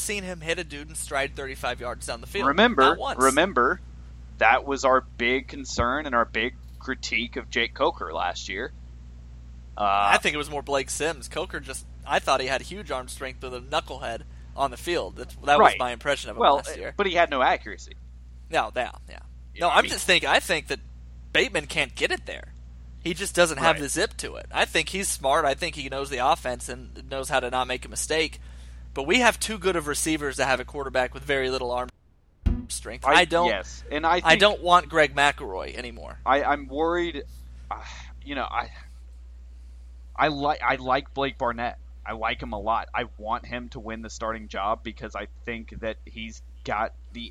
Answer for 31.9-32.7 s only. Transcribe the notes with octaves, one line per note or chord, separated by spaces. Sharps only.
B3